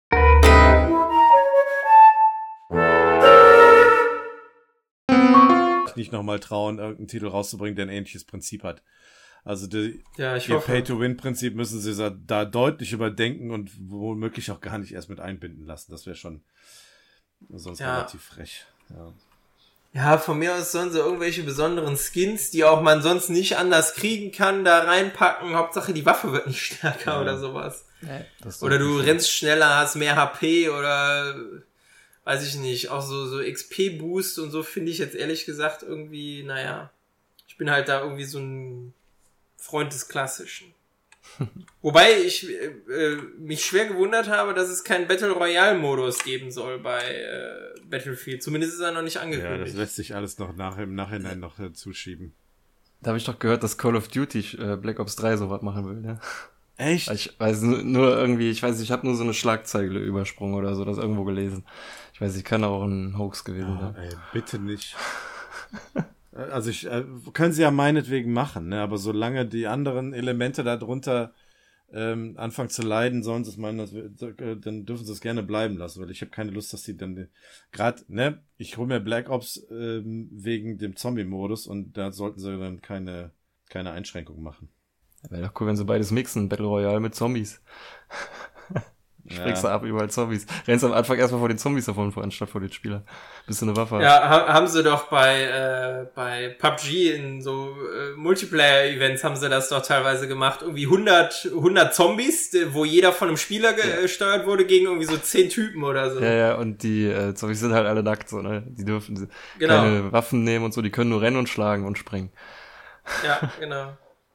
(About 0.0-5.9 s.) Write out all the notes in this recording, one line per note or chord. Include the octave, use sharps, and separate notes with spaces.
D2 A#4 B4
G2 C3 D#4 E4 A4 B4 D#5
E4
A#5
C#5
C#5
C#5
A5
E2 A4
D4 A4 A#4 C5 C#5 E6 F7
B3 C4
C#6
F4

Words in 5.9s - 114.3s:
sich nicht nochmal trauen, irgendeinen Titel rauszubringen, der ein ähnliches Prinzip hat. Also die, Ja, ich ihr. Pay-to-Win-Prinzip müssen sie da- da deutlich überdenken und womöglich auch gar nicht erst mit einbinden lassen. Das wäre schon sonst Ja. relativ frech. Ja. Ja, von mir aus sollen sie irgendwelche besonderen Skins, die auch man sonst nicht anders kriegen kann, da reinpacken. Hauptsache die Waffe wird nicht stärker Ja. oder sowas. Ist Oder du rennst schneller, hast mehr HP oder weiß ich nicht, auch so, so XP-Boost und so finde ich jetzt ehrlich gesagt irgendwie, naja, ich bin halt da irgendwie so ein Freund des Klassischen. Wobei ich äh, äh, mich schwer gewundert habe, dass es keinen Battle Royale Modus geben soll bei äh, Battlefield. Zumindest ist er noch nicht angekündigt. Ja, das lässt sich alles noch nach, im Nachhinein noch äh, zuschieben. Da habe ich doch gehört, dass Call of Duty äh, Black Ops 3 sowas machen will, ne? Echt? Ich weiß nur, irgendwie, ich weiß, ich habe nur so eine Schlagzeile übersprungen oder so, das irgendwo gelesen. Ich weiß, ich kann auch ein Hoax gewesen sein. Ja, ey, bitte nicht. also ich äh, können sie ja meinetwegen machen, ne? Aber solange die anderen Elemente darunter ähm, anfangen zu leiden, sollen sie es meinen, dass wir, dann dürfen sie es gerne bleiben lassen, weil ich habe keine Lust, dass sie dann gerade, ne, ich hole mir Black Ops ähm, wegen dem Zombie-Modus und da sollten sie dann keine keine Einschränkung machen. Wäre doch cool, wenn sie beides mixen, Battle Royale mit Zombies. Springst ja. du ab überall Zombies. Rennst am Anfang erstmal vor den Zombies davon vor, anstatt vor den Spielern. Bis du eine Waffe hast. Ja, ha haben sie doch bei, äh, bei PUBG in so äh, Multiplayer-Events haben sie das doch teilweise gemacht. Irgendwie 100, 100 Zombies, wo jeder von einem Spieler gesteuert wurde, gegen irgendwie so 10 Typen oder so. Ja, ja, und die äh, Zombies sind halt alle nackt, so, ne? Die dürfen genau. keine Waffen nehmen und so, die können nur rennen und schlagen und springen. Ja, genau.